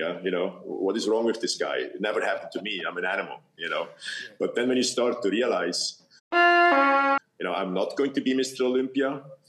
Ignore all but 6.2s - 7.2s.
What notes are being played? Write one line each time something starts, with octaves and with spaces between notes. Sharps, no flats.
F4
C#4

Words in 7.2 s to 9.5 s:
you know, I'm not going to be Mr. Olympia.